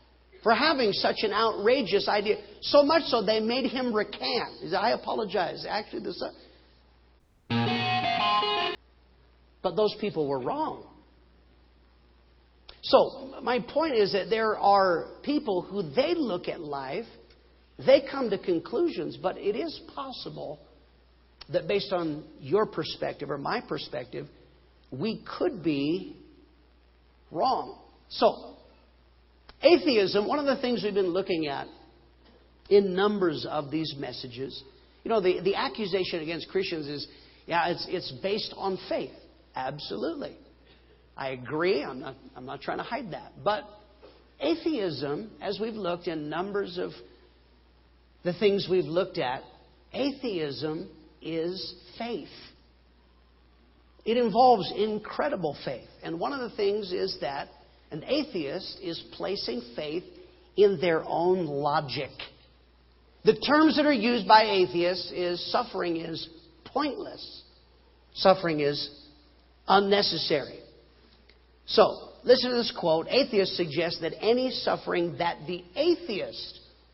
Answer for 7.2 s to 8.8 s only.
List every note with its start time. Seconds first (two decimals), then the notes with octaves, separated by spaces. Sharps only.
7.51 A#2
7.66 G#4 F#5
8.03 F2 F5
8.19 G#5 C6
8.42 G#4
8.57 F4 F#4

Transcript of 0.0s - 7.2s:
for having such an outrageous idea. So much so they made him recant. He said, I apologize. Actually, the sun.